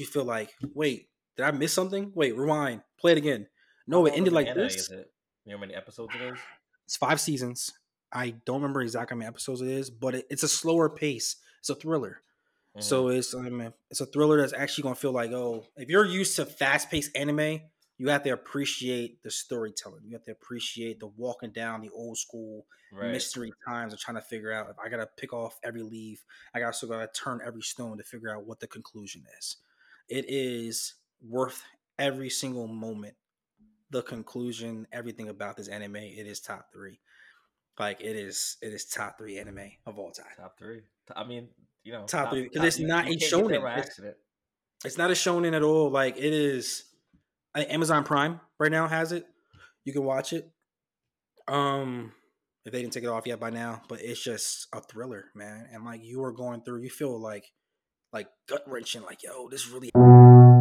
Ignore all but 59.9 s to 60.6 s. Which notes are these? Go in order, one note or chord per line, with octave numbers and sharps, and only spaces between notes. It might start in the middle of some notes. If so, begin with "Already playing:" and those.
B2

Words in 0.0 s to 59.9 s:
you feel like wait did i miss something? Wait rewind play it again. No it ended like this? You know how many episodes it is? it's five seasons i don't remember exactly how many episodes it is but it, it's a slower pace it's a thriller Mhm. So it's um, it's a thriller that's actually gonna feel like oh, if you're used to fast paced anime, you have to appreciate the storytelling. You have to appreciate the walking down the old school right. mystery times of trying to figure out if I gotta pick off every leaf, I gotta turn every stone to figure out what the conclusion is. It is worth every single moment. The conclusion, everything about this anime, it is top three. Like it is, it is top three anime of all time. Top three. I mean, you know, Top three, 'cause it's you- not you in can't get there shonen. It's- It's not a shonen at all. Like it is. I think Amazon Prime right now has it. You can watch it. Um, if they didn't take it off yet by now, but it's just a thriller, man. And like you are going through, you feel like like gut wrenching. Like yo, this really